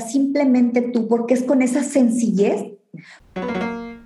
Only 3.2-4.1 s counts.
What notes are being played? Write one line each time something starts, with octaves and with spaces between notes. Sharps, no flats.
F#3
B3
A#3
F#3
A#3